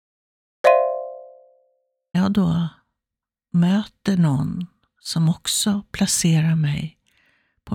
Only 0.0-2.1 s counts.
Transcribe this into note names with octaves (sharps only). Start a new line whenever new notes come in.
C5 D5 E5 F5 C6 D#7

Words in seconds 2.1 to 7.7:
jag då möter någon som också placerar mig på